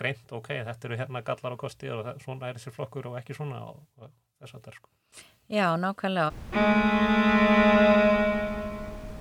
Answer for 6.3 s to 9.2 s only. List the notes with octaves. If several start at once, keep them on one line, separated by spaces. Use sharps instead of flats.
G#3 A3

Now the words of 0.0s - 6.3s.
greint, ok, þetta eru hérna gallar og kosti og svona er þessi flokkur og ekki svona og, og þess að það er sko Já, nákvæmlega